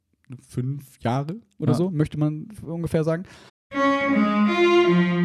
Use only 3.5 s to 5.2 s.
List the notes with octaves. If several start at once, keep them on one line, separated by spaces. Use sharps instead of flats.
C#4
G#3
F4
F3